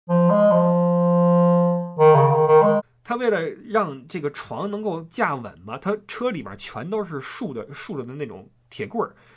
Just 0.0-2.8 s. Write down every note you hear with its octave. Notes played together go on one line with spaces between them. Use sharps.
F3
G#3
F3
D#3
C#3
D#3
D#3
G#3